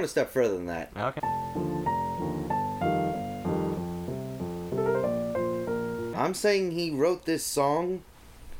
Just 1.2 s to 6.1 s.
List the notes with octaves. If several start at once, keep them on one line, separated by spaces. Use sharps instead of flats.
F1 A5
D#2 D3 F3
F1 A#5
D#2 D3 F3
G1 A5
F2 D#3 G3 F5
G1
F2 D#3 G3
F2
C3 G3
F2
C3 G3
A4
A#4
C5
A#1 D5
A#2 F3 C5
A#1 A#4
A#2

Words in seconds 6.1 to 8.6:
I'm saying he wrote this song